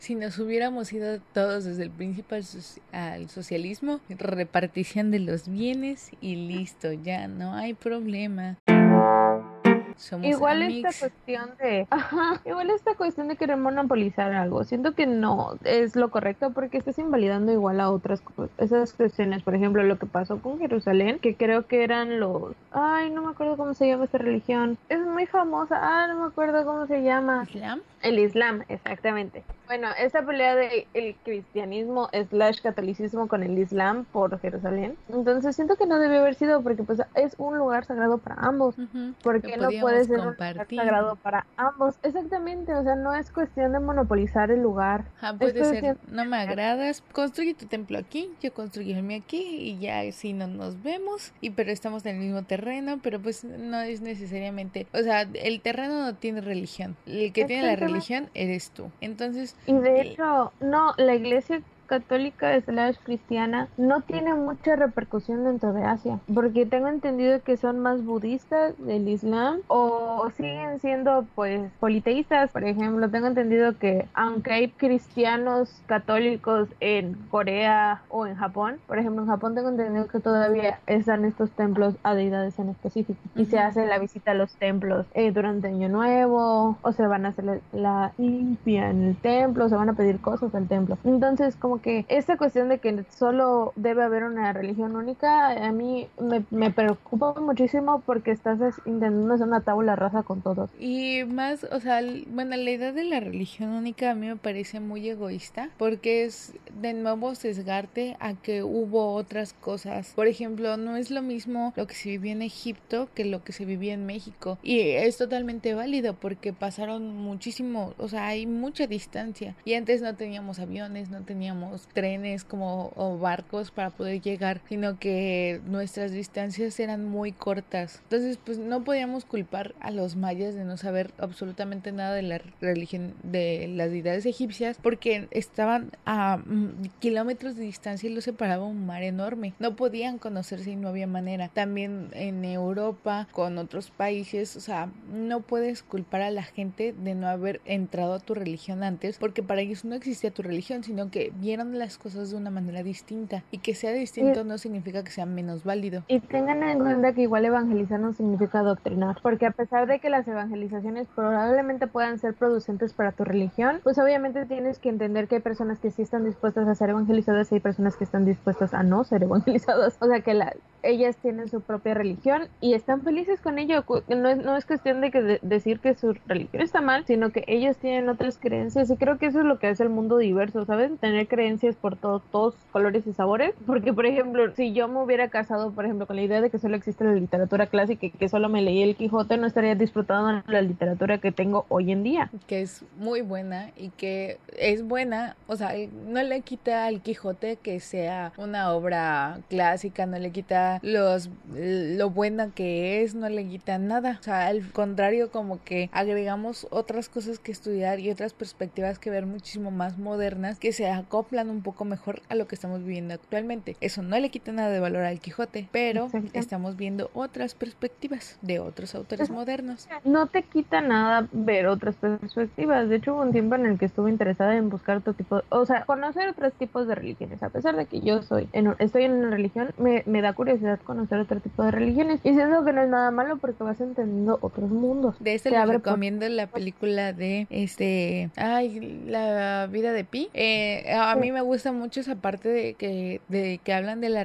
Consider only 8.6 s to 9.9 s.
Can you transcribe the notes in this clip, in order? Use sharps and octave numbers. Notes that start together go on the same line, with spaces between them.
F3 A3
A2
G3 A#3